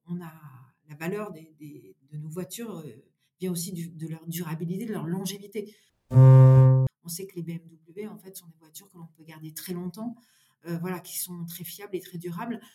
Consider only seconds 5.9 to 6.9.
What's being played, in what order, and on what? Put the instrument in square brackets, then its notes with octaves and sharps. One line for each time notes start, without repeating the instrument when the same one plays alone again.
[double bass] C3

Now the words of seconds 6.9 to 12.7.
On sait que les BMW, en fait, sont des voitures que l'on peut garder très longtemps. Euh, voilà, qui sont très fiables et très durables.